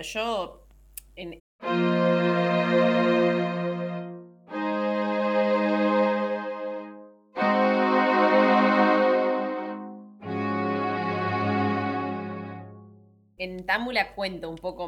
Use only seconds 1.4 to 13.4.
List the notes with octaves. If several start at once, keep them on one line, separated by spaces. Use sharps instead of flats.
F3 A#3 F4 C5 D#5
G#3 D#4 G#4 C5
G#3 C4 D#4 F#4 C5
G#2 F3 G#3 C#4 F#4